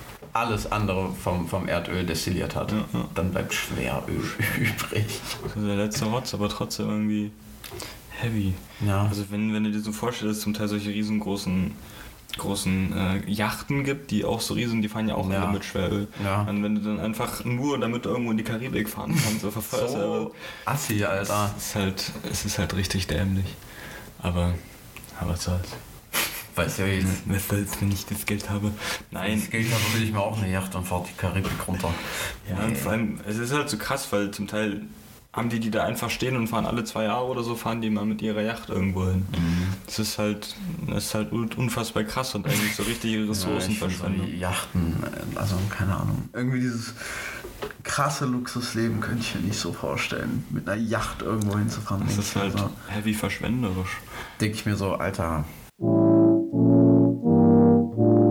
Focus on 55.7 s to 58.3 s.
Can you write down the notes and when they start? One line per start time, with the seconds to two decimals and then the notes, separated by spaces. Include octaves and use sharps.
55.82 A2 E3 G3 C#4 E4
56.53 A#2 F3 A3 C#4
57.24 G2 E3 G3 A#3
57.94 A2 G3 D4 F4